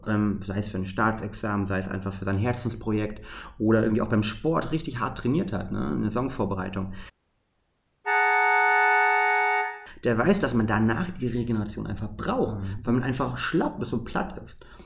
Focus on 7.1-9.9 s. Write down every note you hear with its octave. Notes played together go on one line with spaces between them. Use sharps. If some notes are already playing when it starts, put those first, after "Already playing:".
G#4 F#5 A5 A#5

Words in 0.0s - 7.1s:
ähm, sei es für ein Staatsexamen, sei es einfach für sein Herzensprojekt oder irgendwie auch beim Sport richtig hart trainiert hat, ne? eine Saisonvorbereitung,